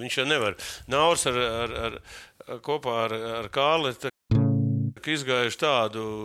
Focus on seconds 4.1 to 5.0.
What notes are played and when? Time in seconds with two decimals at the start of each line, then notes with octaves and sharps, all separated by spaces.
4.31 A2 C#3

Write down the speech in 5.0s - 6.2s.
izgājuši tādu,